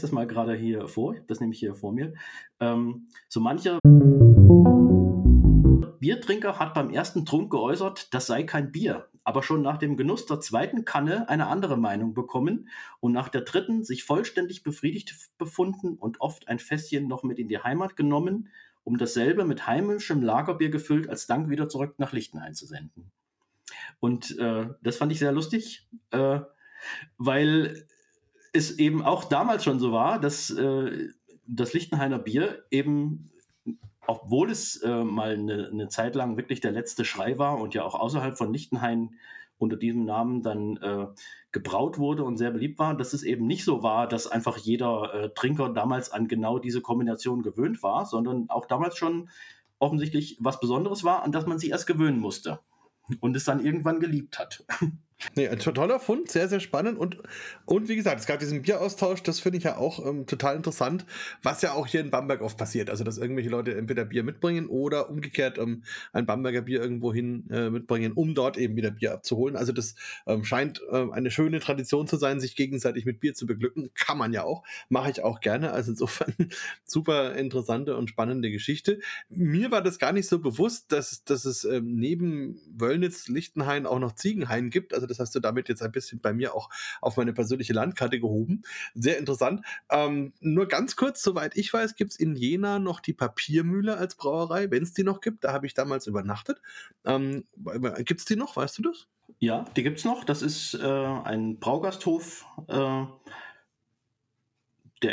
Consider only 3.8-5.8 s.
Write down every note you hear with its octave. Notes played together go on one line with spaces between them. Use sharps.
D3
C#3
A#2
G2
F3
B3
F#2
B1
G#1
C2